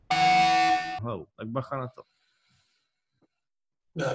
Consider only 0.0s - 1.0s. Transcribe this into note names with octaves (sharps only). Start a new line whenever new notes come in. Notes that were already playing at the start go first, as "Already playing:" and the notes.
E4 F#5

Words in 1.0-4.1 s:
hlavu. Tak bacha na to. Já